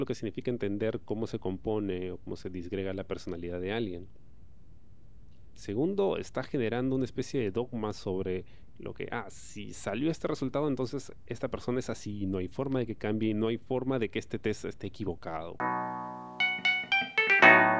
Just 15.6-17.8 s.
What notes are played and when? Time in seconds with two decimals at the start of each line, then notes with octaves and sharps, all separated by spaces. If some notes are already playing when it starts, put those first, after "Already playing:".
Already playing: B2 F#3 B3 D#4
16.40 F#5
16.65 F#5
16.92 G5
17.18 A4
17.30 G4
17.42 A2 F#3 B3 D#4 F#4